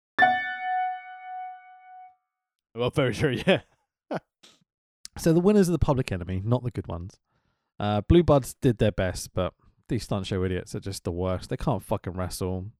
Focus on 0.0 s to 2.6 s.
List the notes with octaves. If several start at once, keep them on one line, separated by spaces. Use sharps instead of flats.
F#5 A6